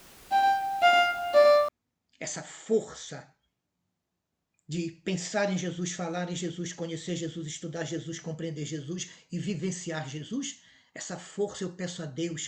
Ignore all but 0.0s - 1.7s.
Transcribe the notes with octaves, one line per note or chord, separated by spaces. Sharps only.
G5
F5
D5